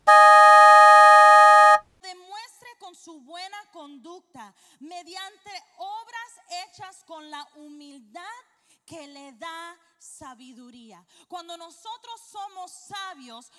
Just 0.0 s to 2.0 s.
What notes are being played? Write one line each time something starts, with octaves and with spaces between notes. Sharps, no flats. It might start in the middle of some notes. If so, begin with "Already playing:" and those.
D#5 G#5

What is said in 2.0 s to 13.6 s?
demuestre con su buena conducta mediante obras hechas con la humildad que le da sabiduría. Cuando nosotros somos sabios,